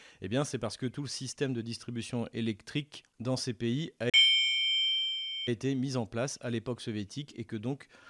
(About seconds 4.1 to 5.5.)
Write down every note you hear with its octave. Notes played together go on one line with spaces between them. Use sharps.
C#7 D7 G7